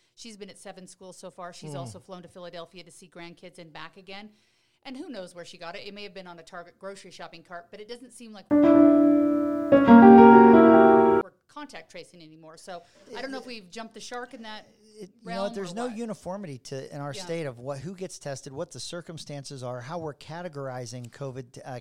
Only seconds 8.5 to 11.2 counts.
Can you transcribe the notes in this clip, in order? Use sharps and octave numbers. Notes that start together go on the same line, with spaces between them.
D4
E4
D4
C#4
A#3
G4
A#4
F#4
E4
G4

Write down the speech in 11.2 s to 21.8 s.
we're contact tracing anymore. So I don't know if we've jumped the shark in that It- you know? There's no what. uniformity to in our Yeah. state of what who gets tested, what the circumstances are, how we're categorizing COVID uh,